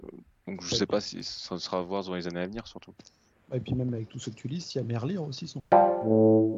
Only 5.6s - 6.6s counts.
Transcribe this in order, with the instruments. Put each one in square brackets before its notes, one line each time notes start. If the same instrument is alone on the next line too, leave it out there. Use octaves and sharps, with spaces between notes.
[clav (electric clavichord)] F3 G3
[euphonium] A2